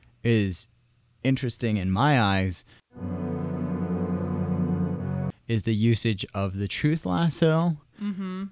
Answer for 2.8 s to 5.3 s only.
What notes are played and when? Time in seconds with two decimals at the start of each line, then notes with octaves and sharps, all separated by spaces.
2.95 F#2 D3 F3 B3
4.98 F#2 C#3 F#3 B3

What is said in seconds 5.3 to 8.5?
is the usage of the truth lasso mm-hmm.